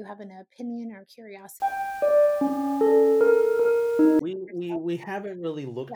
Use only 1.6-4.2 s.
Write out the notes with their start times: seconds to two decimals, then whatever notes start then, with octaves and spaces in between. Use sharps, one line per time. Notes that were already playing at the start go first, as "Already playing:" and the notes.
1.62 G5
2.02 D5
2.41 C#4
2.81 A4
3.21 A#4
3.59 A#4
3.99 D#4